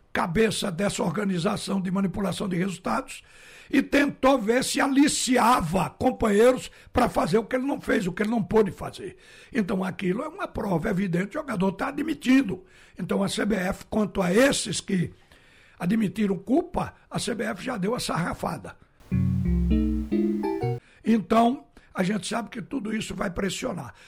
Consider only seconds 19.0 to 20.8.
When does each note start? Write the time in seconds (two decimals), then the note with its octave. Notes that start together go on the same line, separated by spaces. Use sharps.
19.12 F#2 C3 F#3
19.45 C2 F3
19.70 B1 A3 D#4
20.12 G#3 D4 E4 F4
20.43 E4 G4 G#5 A5
20.61 B2 F#4 A#4 F#5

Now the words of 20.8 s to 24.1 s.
Então, a gente sabe que tudo isso vai pressionar.